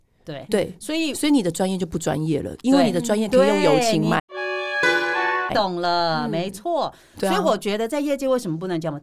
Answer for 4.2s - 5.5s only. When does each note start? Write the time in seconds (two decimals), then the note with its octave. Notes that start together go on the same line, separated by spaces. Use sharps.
4.31 F#4 D5 G#5
4.83 F4 B4
5.15 F#4 A5